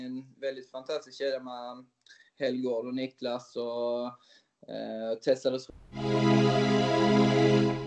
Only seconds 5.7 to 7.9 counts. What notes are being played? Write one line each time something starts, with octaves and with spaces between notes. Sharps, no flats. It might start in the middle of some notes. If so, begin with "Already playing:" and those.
C3 G#3 E4 G#4 F5 B5